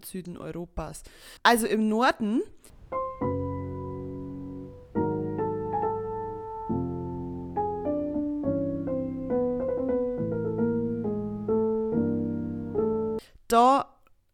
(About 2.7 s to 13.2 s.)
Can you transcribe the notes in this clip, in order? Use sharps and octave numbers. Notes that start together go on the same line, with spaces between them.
C5 C6
F#2 C#3 F#3 B4 B5
G#2 D#3 F#3 A#4 A#5
A4 A5
G#5
A4 A5
F2 C3 F3
G#4 G#5
D4 D5
D4 D5
G2 E3 C#4 C#5
C4 C5
B3 B4
C5
B4
C4 C5
B3 B4
A2 E3 B4
A#4
A4
A#3 A#4
G#3 G#4
A3 A4
G2 E3 A#3 A#4
G#4
A3 A4